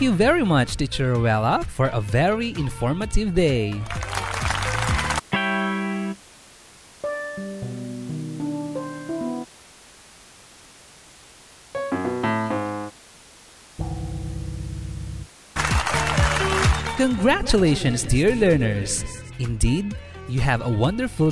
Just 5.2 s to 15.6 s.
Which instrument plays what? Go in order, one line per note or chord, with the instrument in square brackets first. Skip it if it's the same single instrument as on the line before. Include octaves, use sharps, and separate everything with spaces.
[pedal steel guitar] G3 E4 C#5 E5 G5
[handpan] D5
G3
B2
D#3
D4
C5
E4
B3
[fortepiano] C#5
F#2
B2
A2
G#2
[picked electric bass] G1 C2 D#3 E3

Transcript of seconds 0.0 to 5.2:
you very much, Teacher Rowella, for a very informative day.